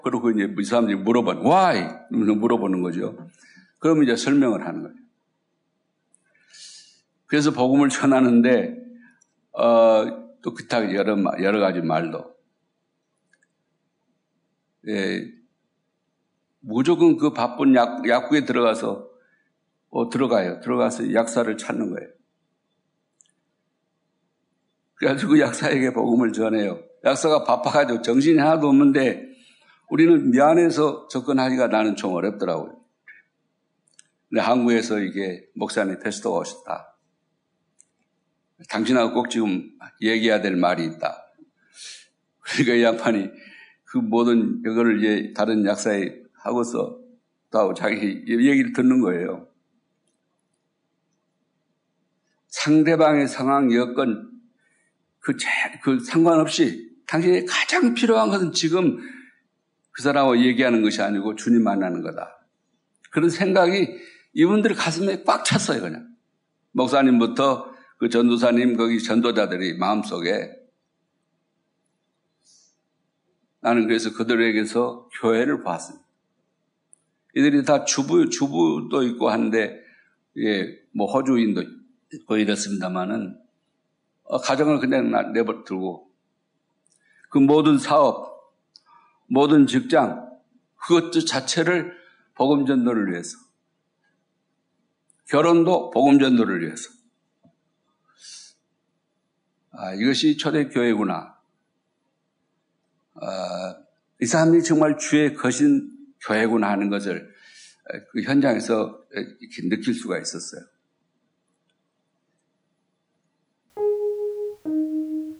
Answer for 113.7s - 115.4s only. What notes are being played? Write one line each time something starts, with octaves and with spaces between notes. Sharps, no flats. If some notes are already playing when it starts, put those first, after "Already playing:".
G#4
D#4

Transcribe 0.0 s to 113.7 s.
그러고 이제 이 사람들이 물어봐. Why? 물어보는 거죠. 그러면 이제 설명을 하는 거예요. 그래서 복음을 전하는데 어, 또 기타 여러 여러 가지 말도 예, 무조건 그 바쁜 약, 약국에 들어가서 어, 들어가요. 들어가서 약사를 찾는 거예요. 그래가지고 약사에게 복음을 전해요. 약사가 바빠가지고 정신이 하나도 없는데 우리는 미안해서 접근하기가 나는 좀 어렵더라고요. 근데 한국에서 이게 목사님 테스트가 오셨다. 당신하고 꼭 지금 얘기해야 될 말이 있다. 그러니까 이 양반이 그 모든 이거를 다른 약사에 하고서 또 자기 얘기를 듣는 거예요. 상대방의 상황, 여건, 그, 그 상관없이 당신이 가장 필요한 것은 지금 그 사람하고 얘기하는 것이 아니고 주님 만나는 거다. 그런 생각이 이분들 가슴에 꽉 찼어요, 그냥. 목사님부터 그 전도사님, 거기 전도자들이 마음속에 나는 그래서 그들에게서 교회를 봤습니다. 이들이 다 주부, 주부도 있고 한데, 예, 뭐 호주인도 있고 이렇습니다만은, 어, 가정을 그냥 내버려두고, 그 모든 사업, 모든 직장, 그것 자체를 복음 전도를 위해서. 결혼도 복음 전도를 위해서. 아, 이것이 초대교회구나. 아, 이 사람들이 정말 주의 거신 교회구나 하는 것을 그 현장에서 이렇게 느낄 수가 있었어요.